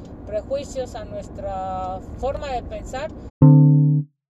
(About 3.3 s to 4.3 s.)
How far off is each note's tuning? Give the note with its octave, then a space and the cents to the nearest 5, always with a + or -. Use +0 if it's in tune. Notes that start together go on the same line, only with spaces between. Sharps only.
D3 +20 C4 +0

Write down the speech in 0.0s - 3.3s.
prejuicios, a nuestra forma de pensar,